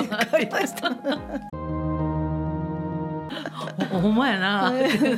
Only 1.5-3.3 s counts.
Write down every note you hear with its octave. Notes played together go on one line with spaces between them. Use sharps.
D#2 C5
D#3
D#2
D#3 A#4
D#2
D#3
F2
D#3
F2
D#3